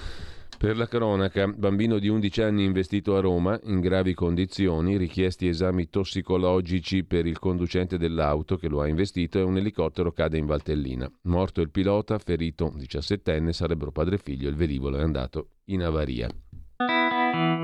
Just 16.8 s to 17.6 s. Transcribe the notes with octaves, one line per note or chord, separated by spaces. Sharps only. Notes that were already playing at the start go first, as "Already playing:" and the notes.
Already playing: B3
E4
B3
E3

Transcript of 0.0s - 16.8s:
Per la cronaca, bambino di 11 anni investito a Roma in gravi condizioni, richiesti esami tossicologici per il conducente dell'auto che lo ha investito e un elicottero cade in Valtellina. Morto il pilota, ferito 17enne, sarebbero padre e figlio, il velivolo è andato in avaria.